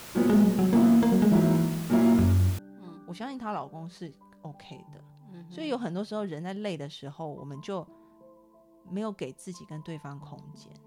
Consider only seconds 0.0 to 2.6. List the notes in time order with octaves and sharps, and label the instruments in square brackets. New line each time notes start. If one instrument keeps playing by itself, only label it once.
[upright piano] A#2 F#3 B3
[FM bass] G#3
F#3
F#3
[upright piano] F#2 E3 B3 E4 [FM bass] A#3
[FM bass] A#3
F#3
G#3
[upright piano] G#2 F#3 A#3 E4 [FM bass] E3
[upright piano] A#2 F#3 A#3 E4
[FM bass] F#2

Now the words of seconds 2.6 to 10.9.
嗯我相信她老公是 OK 的。嗯，所以有很多时候人在累的时候，我们就没有给自己跟对方空间。